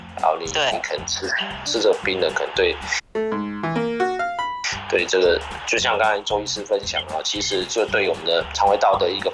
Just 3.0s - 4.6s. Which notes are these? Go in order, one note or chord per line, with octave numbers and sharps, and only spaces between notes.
A3
G#2
E3
A#3
F#4
F5
B5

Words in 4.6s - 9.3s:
对这个，就像刚才周医师分享啊，其实就对我们的肠胃道的一个。